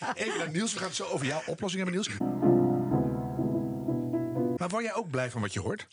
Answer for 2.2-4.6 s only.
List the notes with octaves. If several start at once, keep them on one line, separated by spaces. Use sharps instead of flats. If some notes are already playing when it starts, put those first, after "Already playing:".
Already playing: C2 C3 F3 G#3 D4
C2 C3 F3 G#3 D4 F4
D2 C3 G#3 B3 E4
D2 C3 G#3 B3 E4
E4
B2 B3 D4 E4
E4
B2 B3 D4 F4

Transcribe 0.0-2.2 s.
even naar Niels, we gaan het zo over jouw oplossing hebben, Niels.